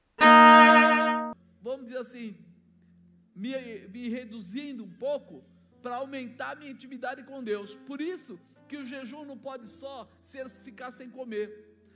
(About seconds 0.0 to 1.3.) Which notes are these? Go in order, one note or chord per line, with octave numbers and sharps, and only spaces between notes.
A#3 D#4